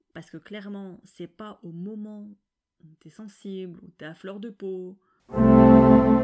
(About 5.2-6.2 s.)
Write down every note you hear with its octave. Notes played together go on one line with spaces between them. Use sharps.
C2 C3 A3 C4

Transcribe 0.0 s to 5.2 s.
Parce que clairement, c'est pas au moment où t'es sensible, où t'es à fleur de peau,